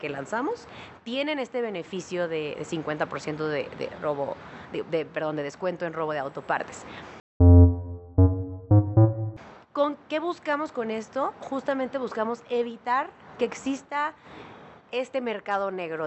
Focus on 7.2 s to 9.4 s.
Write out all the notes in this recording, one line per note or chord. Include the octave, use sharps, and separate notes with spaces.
F2
F#2
G#2
A2